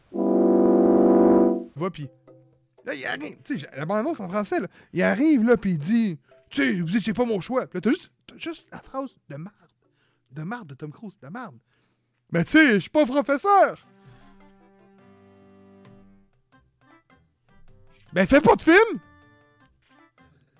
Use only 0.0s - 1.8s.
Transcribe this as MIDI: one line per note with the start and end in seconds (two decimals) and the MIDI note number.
0.15 1.65 55
0.15 1.65 59
0.15 1.65 61
0.15 1.65 64
0.15 1.65 65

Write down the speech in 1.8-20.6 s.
vois, puis. Là, il arrive. Tu sais, la bande-annonce en français, là. Il arrive, là, puis il dit Tu sais, vous pas mon choix. Puis là, t'as juste, juste la phrase de marde. De marde de Tom Cruise, de marde. Mais tu sais, je suis pas professeur. Ben, fais pas de film!